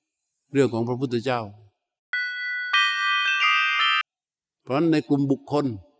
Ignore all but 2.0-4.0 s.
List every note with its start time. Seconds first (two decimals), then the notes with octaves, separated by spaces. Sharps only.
2.13 F#6 B6
2.73 D6 G6 A#6 B6 D#7 G7
3.26 G6 E7
3.40 D#6 C7 D7 F7
3.79 E6 A6 C7 G7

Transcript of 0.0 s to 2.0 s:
เรื่องของพระพุทธเจ้า